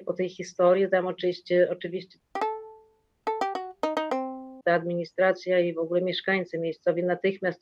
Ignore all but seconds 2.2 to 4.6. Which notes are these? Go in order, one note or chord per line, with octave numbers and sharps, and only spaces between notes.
G4
A4
A4
G4
F#4
D#4
D#4
C4